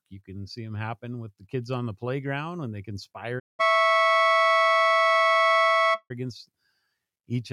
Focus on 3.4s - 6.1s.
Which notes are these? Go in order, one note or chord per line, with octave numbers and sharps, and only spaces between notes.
E5 C#6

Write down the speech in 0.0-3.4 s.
You can see them happen with the kids on the playground when they conspire